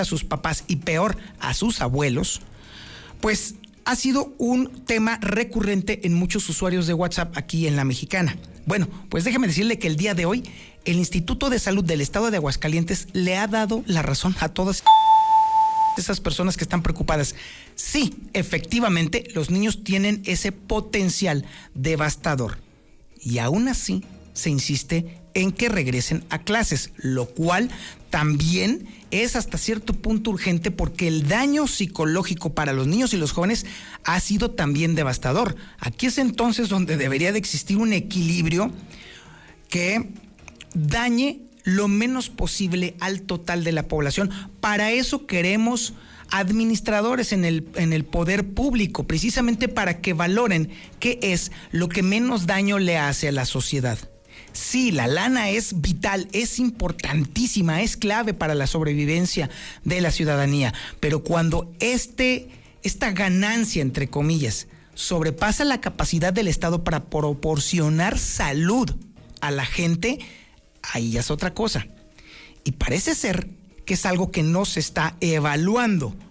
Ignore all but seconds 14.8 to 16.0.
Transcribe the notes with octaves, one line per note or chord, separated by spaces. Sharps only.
A5